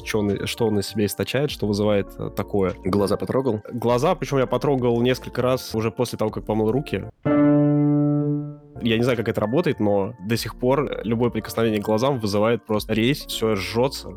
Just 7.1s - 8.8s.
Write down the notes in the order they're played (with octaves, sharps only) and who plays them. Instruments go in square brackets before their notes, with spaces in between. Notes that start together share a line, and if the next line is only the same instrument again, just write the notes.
[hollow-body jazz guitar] D3 D4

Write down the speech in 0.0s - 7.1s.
что он, что он из себя источает, что вызывает э, такое. Глаза потрогал? Глаза, причем я потрогал несколько раз уже после того, как помыл руки.